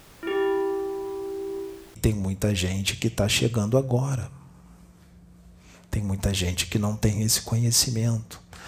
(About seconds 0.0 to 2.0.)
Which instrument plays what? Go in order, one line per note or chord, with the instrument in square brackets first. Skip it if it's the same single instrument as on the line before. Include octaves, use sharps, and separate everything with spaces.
[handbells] E4 G4